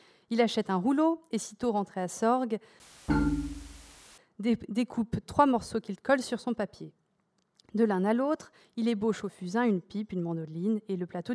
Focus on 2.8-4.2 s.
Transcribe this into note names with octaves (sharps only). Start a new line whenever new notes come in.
G#1 D2 D#3 C#4 D4 F6